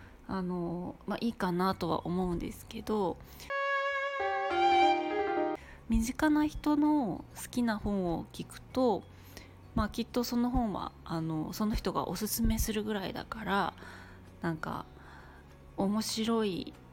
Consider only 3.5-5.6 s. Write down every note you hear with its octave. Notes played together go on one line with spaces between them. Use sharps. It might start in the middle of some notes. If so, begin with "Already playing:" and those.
Already playing: C#5
G4
F4 G5
F4
D#4
G#4
G4
F4
D#4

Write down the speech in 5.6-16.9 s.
身近な人の好きな本を聞くと、まあ、きっとその本はあのその人がおすすめするぐらいだからなんか面白い